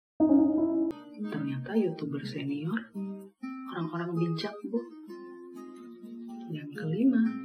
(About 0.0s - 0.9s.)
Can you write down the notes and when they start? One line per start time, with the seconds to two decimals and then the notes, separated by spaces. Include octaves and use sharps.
0.20 D#4
0.29 C#4
0.38 D#4
0.57 E4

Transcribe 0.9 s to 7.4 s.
Ternyata youtuber senior orang-orang bijak bu. Yang kelima,